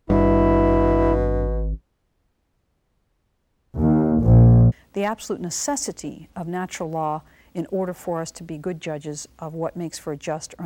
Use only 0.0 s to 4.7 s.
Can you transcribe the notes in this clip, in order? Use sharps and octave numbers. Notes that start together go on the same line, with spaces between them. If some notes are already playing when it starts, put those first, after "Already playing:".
G#1 G2 B2 E4
D#2
A#1